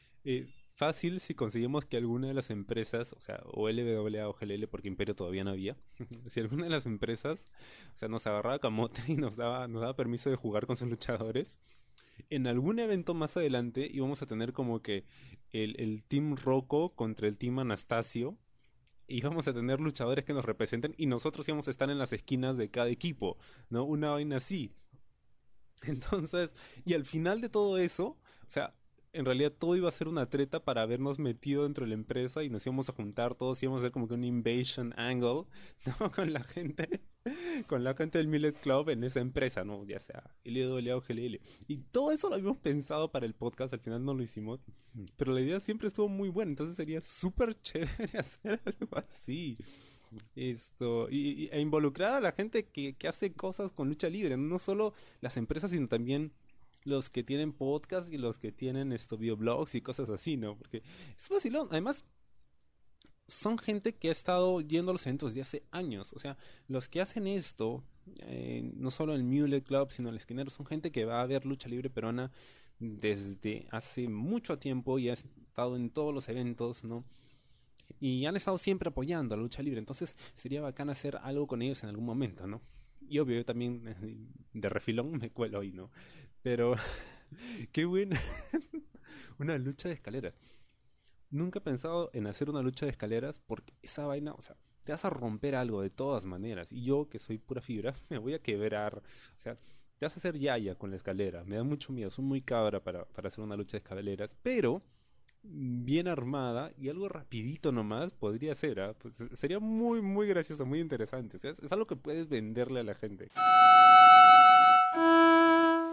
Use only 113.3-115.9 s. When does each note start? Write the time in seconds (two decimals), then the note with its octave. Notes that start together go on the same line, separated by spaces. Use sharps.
113.42 F#5 E6
114.97 E4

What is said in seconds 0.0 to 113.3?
eh, fácil si conseguimos que alguna de las empresas, o sea, o LWA o GLL, porque Imperio todavía no había, si alguna de las empresas, o sea, nos agarraba camote y nos daba, nos daba permiso de jugar con sus luchadores, en algún evento más adelante íbamos a tener como que el, el Team Rocco contra el Team Anastasio. Y vamos a tener luchadores que nos representen y nosotros íbamos a estar en las esquinas de cada equipo, ¿no? Una vaina así. Entonces, y al final de todo eso, o sea, en realidad todo iba a ser una treta para habernos metido dentro de la empresa y nos íbamos a juntar todos, íbamos a hacer como que un invasion angle. Con la gente, con la gente del Millet Club en esa empresa, ¿no? Ya sea LWA o GLL. Y todo eso lo habíamos pensado para el podcast, al final no lo hicimos, pero la idea siempre estuvo muy buena, entonces sería súper chévere hacer algo así. Esto, y, e involucrar a la gente que, que hace cosas con lucha libre, no solo las empresas, sino también los que tienen podcast y los que tienen esto bioblogs y cosas así, ¿no? Porque es vacilón. Además, son gente que ha estado yendo a los eventos de hace años. O sea, los que hacen esto, eh, no solo el Mulet Club, sino el Esquinero, son gente que va a ver lucha libre peruana desde hace mucho tiempo y ha estado en todos los eventos, ¿no? Y han estado siempre apoyando a la lucha libre. Entonces sería bacán hacer algo con ellos en algún momento, ¿no? Y obvio, yo también de refilón me cuelo ahí, ¿no? Pero, qué buena. una lucha de escaleras. Nunca he pensado en hacer una lucha de escaleras porque esa vaina, o sea, te vas a romper algo de todas maneras. Y yo, que soy pura fibra, me voy a quebrar. O sea, te vas a hacer yaya con la escalera. Me da mucho miedo, soy muy cabra para, para hacer una lucha de escaleras. Pero bien armada y algo rapidito nomás podría ser, ¿ah? pues, sería muy muy gracioso, muy interesante. es, algo que puedes venderle a la gente.